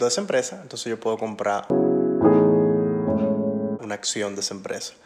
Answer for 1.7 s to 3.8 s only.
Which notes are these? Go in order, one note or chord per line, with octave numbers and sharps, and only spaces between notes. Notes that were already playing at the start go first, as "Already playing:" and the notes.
Already playing: C#3 F#3 B3 E4 G#4
A2 E3 B3 D#4 G#4
A2 G#3 C#4